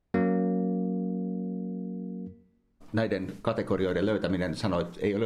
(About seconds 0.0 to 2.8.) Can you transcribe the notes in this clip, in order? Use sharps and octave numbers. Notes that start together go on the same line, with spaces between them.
F#3 A#3 C#4